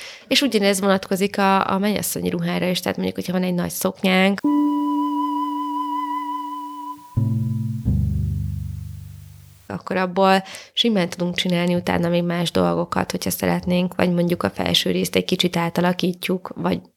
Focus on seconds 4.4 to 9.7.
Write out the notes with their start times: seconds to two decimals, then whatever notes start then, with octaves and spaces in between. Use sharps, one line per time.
4.44 D4 B5
7.17 A2 C3
7.85 D2 G2 B2